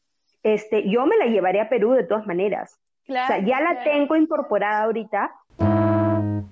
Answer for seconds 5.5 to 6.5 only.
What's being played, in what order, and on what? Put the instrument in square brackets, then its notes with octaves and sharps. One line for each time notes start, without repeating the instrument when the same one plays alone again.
[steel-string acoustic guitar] G#2 D#4 [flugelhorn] E4